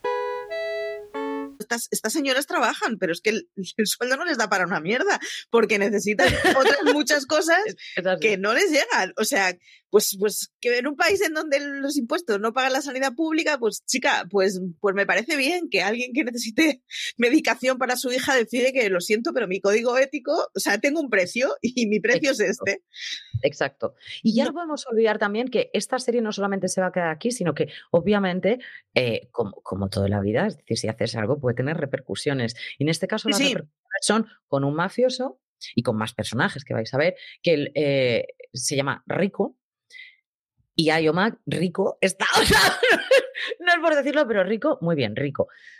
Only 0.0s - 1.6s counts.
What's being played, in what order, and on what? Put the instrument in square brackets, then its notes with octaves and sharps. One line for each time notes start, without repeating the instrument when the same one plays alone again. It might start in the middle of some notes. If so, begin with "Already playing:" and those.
[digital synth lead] G#4 [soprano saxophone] B4
[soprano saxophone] E5
[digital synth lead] C#4 [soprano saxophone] A4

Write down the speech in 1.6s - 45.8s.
estas, estas señoras trabajan, pero es que el, sueldo no les da para una mierda, porque necesitan otras muchas cosas que no les llegan. O sea, pues, pues que en un país en donde los impuestos no pagan la sanidad pública, pues chica, pues, pues me parece bien que alguien que necesite medicación para su hija decide que lo siento, pero mi código ético, o sea, tengo un precio y mi precio es este. Exacto. Y ya no podemos olvidar también que esta serie no solamente se va a quedar aquí, sino que obviamente, eh, como, como toda la vida, es decir, si haces algo puede tener repercusiones. Y en este caso las repercusiones son con un mafioso y con más personajes que vais a ver, que eh, se llama Rico. Y Ayoma, Rico, está, no es por decirlo, pero Rico, muy bien, Rico.